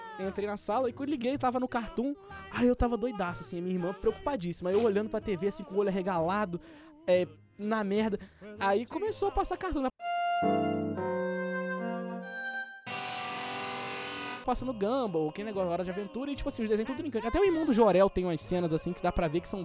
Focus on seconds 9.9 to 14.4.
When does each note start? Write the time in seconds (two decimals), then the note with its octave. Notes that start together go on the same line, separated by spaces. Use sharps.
10.01 F5
10.42 G2 E3 A3
10.97 F#3 C5
11.81 A#3
12.23 G5
12.87 B3 G4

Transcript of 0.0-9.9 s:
entrei na sala e quando liguei, tava no cartoon. Aí eu tava doidaço, assim, a minha irmã preocupadíssima. Eu olhando pra TV, assim, com o olho arregalado, é, na merda. Aí começou a passar cartoon, né?